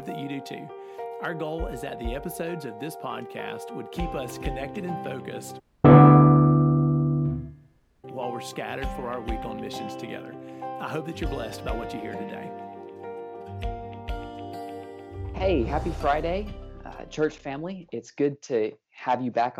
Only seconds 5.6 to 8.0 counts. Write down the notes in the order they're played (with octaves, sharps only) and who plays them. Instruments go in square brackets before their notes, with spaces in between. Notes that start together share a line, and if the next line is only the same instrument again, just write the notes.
[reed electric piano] D2 D3 B3 E4 E5 D6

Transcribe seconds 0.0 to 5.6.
that you do too. Our goal is that the episodes of this podcast would keep us connected and focused